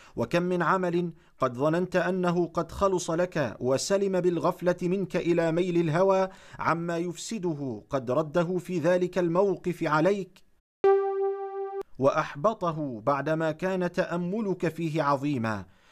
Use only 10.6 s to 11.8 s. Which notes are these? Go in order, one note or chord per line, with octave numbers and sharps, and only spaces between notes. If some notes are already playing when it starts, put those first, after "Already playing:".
G4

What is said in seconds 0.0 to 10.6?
وكم من عمل قد ظننت أنه قد خلص لك وسلم بالغفلة منك إلى ميل الهوى عما يفسده قد رده في ذلك الموقف عليك